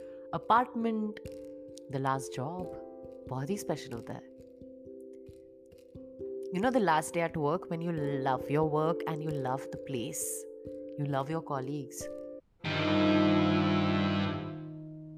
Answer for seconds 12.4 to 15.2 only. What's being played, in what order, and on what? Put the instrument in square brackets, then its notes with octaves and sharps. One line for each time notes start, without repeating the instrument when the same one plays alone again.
[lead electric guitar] G2 G3 [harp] D#3 [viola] F3 E4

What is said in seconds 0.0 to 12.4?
apartment the last job बहुत ही स्पेशल होता है। You know the last day at work when you love your work and you love the place. You love your colleagues.